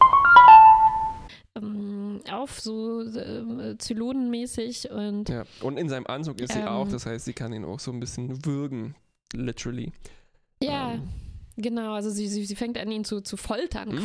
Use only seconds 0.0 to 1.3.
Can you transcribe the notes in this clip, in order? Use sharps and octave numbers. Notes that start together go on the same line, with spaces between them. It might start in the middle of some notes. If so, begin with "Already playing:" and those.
C6
C#6
F6
B5
A5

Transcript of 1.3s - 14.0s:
ähm, auf, so äh, Zylonenmäßig und. Ja, und in seinem Anzug ist ähm, sie auch, das heißt, sie kann ihn auch so ein bisschen würgen, literally. Ja. Ähm. Genau, also sie, sie, sie fängt an, ihn zu, zu foltern mhm.